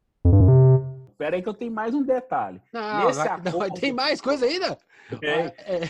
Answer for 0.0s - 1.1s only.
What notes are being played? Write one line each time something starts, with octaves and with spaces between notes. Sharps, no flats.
F2
G2
F#2
C3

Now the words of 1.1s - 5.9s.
Espera aí que eu tenho mais um detalhe. Não, nesse acordo, não, tem mais coisa ainda? É, é.